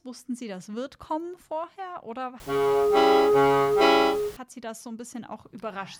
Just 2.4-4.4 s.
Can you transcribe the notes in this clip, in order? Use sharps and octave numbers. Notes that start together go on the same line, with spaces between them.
C#3 G#4
G3 C#4 E4
C#3
G3 C#4 E4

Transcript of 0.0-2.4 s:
Wussten Sie, das wird kommen vorher? Oder